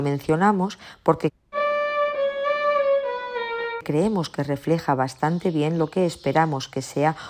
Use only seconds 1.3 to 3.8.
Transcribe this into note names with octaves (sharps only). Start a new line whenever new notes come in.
D5
C#5
D5
C#5
B4
A#4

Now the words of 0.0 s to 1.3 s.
mencionamos porque